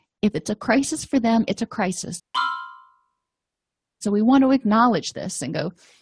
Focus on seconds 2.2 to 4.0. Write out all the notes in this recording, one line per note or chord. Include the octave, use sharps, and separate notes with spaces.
B5 C6 D6 E6 F6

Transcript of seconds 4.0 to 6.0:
So we want to acknowledge this and go,